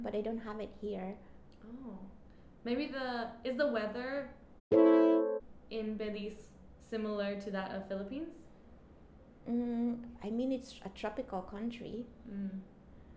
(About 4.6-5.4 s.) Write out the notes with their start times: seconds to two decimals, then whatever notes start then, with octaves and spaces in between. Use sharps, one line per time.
4.72 E4 A4 C5 C#5